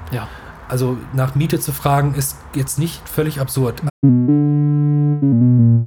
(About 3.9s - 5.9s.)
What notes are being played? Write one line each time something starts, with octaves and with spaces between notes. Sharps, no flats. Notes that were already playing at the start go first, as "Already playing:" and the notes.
C#3
B2
D3
C#3
A#2
B2
A#2